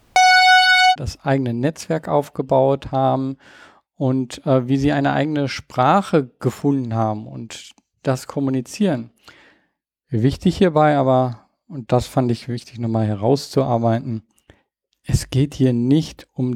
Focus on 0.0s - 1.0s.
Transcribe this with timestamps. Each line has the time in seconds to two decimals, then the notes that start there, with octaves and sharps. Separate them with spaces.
0.16 F#5